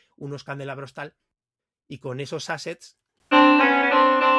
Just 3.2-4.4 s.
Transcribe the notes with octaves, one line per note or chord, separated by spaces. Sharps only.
C4 D4
C4
B3 C#4
C#4
C4 D4
C4 D4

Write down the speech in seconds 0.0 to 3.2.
unos candelabros tal, y con esos assets,